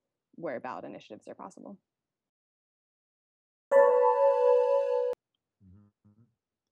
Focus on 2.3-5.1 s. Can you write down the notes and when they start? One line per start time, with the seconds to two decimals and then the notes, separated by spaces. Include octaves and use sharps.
3.71 B4 C#5 A5 B5